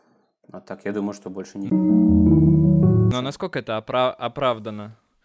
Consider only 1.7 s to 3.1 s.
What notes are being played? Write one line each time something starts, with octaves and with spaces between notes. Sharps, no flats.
F#3 D#4
A3
E2
D#3 E4
F#3
F#3
A2 F#4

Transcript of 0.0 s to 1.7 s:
А так, я думаю, что больше ничего.